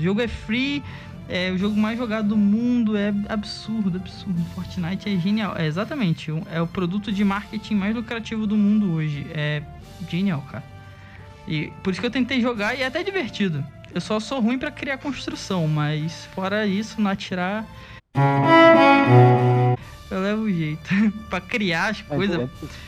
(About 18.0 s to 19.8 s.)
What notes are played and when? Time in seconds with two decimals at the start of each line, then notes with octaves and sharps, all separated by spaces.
18.16 C#3
18.46 E4
18.77 C#4
19.08 B2
19.39 B2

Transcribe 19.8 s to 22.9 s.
eu levo jeito. pra criar as coisas, é-